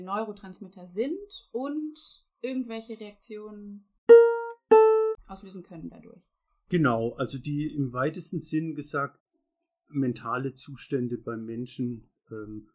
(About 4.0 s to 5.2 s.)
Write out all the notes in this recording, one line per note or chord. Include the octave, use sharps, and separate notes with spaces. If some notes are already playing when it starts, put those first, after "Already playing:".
A#4
A4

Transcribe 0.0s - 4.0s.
Neurotransmitter sind und irgendwelche Reaktionen